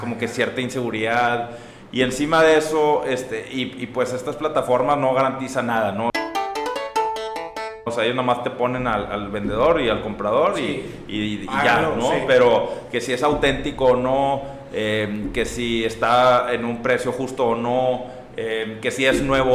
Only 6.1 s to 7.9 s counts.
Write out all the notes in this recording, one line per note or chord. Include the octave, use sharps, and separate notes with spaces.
D3 E4
A3 G4
D3 A4
B4
A3 C#5
E3 A4
A3
E3
A3